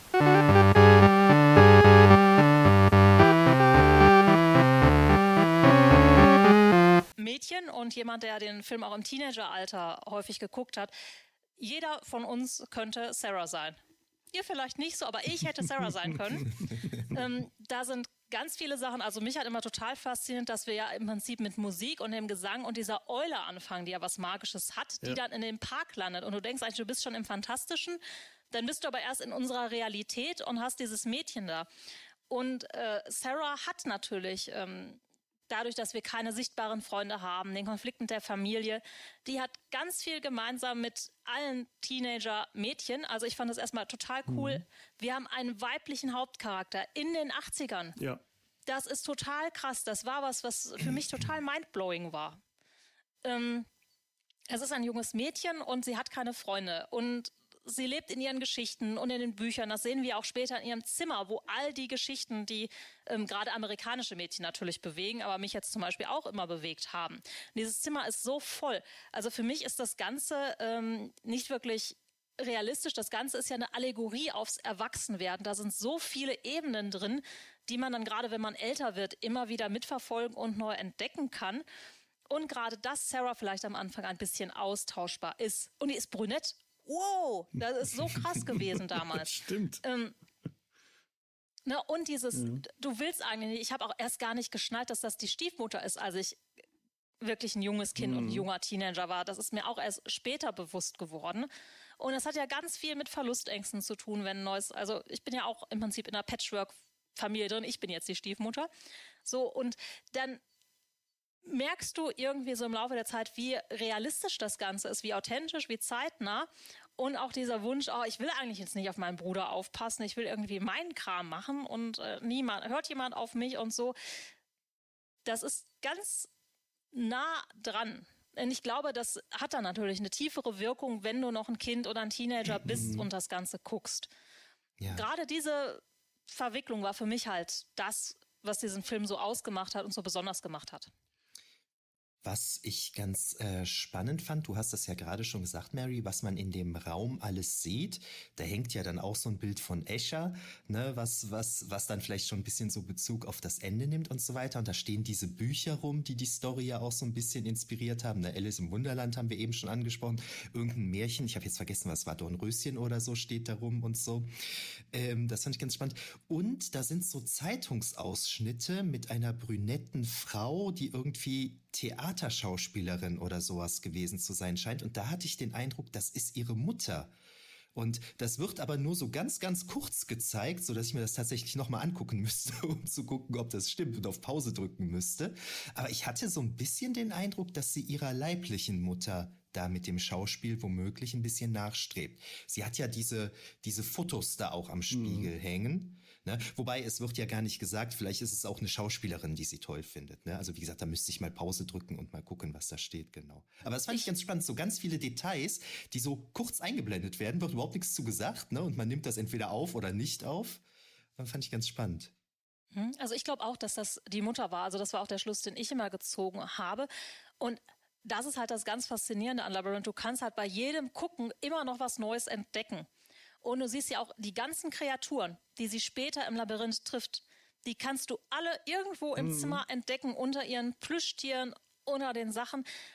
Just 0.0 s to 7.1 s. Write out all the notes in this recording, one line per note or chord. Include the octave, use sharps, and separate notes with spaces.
F#4
D3
F#4
G4
G2
G4
G2 G#4
G3
D3
G2 G#4
G2
G3
D3
G2
G2
E3 G4
C3
G4
D2
G3
E3
C3
D2
G3
E3
C3 C#4
D2
G3
G#3
F3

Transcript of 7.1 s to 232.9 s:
Mädchen und jemand, der den Film auch im Teenageralter häufig geguckt hat. Jeder von uns könnte Sarah sein. Ihr vielleicht nicht so, aber ich hätte Sarah sein können. ähm, da sind ganz viele Sachen. Also mich hat immer total fasziniert, dass wir ja im Prinzip mit Musik und dem Gesang und dieser Eule anfangen, die ja was Magisches hat, die ja. dann in dem Park landet. Und du denkst eigentlich, du bist schon im Fantastischen. Dann bist du aber erst in unserer Realität und hast dieses Mädchen da. Und äh, Sarah hat natürlich, ähm, dadurch, dass wir keine sichtbaren Freunde haben, den Konflikt mit der Familie, die hat ganz viel gemeinsam mit allen Teenager-Mädchen. Also ich fand das erstmal total cool. Mhm. Wir haben einen weiblichen Hauptcharakter in den 80ern. Ja. Das ist total krass. Das war was, was für mich total mindblowing war. Ähm, es ist ein junges Mädchen und sie hat keine Freunde. Und sie lebt in ihren Geschichten und in den Büchern. Das sehen wir auch später in ihrem Zimmer, wo all die Geschichten, die ähm, gerade amerikanische Mädchen natürlich bewegen, aber mich jetzt zum Beispiel auch immer bewegt haben. Und dieses Zimmer ist so voll. Also für mich ist das Ganze ähm, nicht wirklich realistisch. Das Ganze ist ja eine Allegorie aufs Erwachsenwerden. Da sind so viele Ebenen drin, die man dann gerade, wenn man älter wird, immer wieder mitverfolgen und neu entdecken kann. Und gerade dass Sarah vielleicht am Anfang ein bisschen austauschbar ist. Und die ist brünett wow, das ist so krass gewesen damals. Stimmt. Ähm, ne, und dieses, ja. du willst eigentlich nicht, ich habe auch erst gar nicht geschnallt, dass das die Stiefmutter ist, als ich wirklich ein junges Kind mhm. und ein mhm. junger Teenager war. Das ist mir auch erst später bewusst geworden. Und es hat ja ganz viel mit Verlustängsten zu tun, wenn ein neues, also ich bin ja auch im Prinzip in einer Patchwork-Familie drin. Ich bin jetzt die Stiefmutter. So, und dann merkst du irgendwie so im Laufe der Zeit, wie realistisch das Ganze ist, wie authentisch, wie zeitnah. Und auch dieser Wunsch, oh, ich will eigentlich jetzt nicht auf meinen Bruder aufpassen, ich will irgendwie meinen Kram machen und äh, niemand, hört jemand auf mich und so. Das ist ganz nah dran. Und ich glaube, das hat dann natürlich eine tiefere Wirkung, wenn du noch ein Kind oder ein Teenager bist mhm. und das Ganze guckst. Ja. Gerade diese Verwicklung war für mich halt das, was diesen Film so ausgemacht hat und so besonders gemacht hat. Was ich ganz äh, spannend fand, du hast das ja gerade schon gesagt, Mary, was man in dem Raum alles sieht. Da hängt ja dann auch so ein Bild von Escher, ne, was, was, was dann vielleicht schon ein bisschen so Bezug auf das Ende nimmt und so weiter. Und da stehen diese Bücher rum, die die Story ja auch so ein bisschen inspiriert haben. Ne, Alice im Wunderland haben wir eben schon angesprochen. Irgendein Märchen, ich habe jetzt vergessen, was war, Dornröschen oder so steht da rum und so. Ähm, das fand ich ganz spannend. Und da sind so Zeitungsausschnitte mit einer brünetten Frau, die irgendwie Theaterschauspielerin oder sowas gewesen zu sein scheint. Und da hatte ich den Eindruck, das ist ihre Mutter. Und das wird aber nur so ganz, ganz kurz gezeigt, so dass ich mir das tatsächlich nochmal angucken müsste, um zu gucken, ob das stimmt und auf Pause drücken müsste. Aber ich hatte so ein bisschen den Eindruck, dass sie ihrer leiblichen Mutter da mit dem Schauspiel womöglich ein bisschen nachstrebt. Sie hat ja diese, diese Fotos da auch am Spiegel mhm. hängen. Ne? Wobei es wird ja gar nicht gesagt, vielleicht ist es auch eine Schauspielerin, die sie toll findet. Ne? Also wie gesagt, da müsste ich mal Pause drücken und mal gucken, was da steht, genau. Aber das fand ich ganz spannend. So ganz viele Details, die so kurz eingeblendet werden, wird überhaupt nichts zu gesagt, ne? Und man nimmt das entweder auf oder nicht auf. Das fand ich ganz spannend. Hm? Also ich glaube auch, dass das die Mutter war. Also das war auch der Schluss, den ich immer gezogen habe. Und das ist halt das ganz Faszinierende an Labyrinth. Du kannst halt bei jedem Gucken immer noch was Neues entdecken. Und du siehst ja auch die ganzen Kreaturen, die sie später im Labyrinth trifft, die kannst du alle irgendwo im mhm. Zimmer entdecken, unter ihren Plüschtieren, unter den Sachen.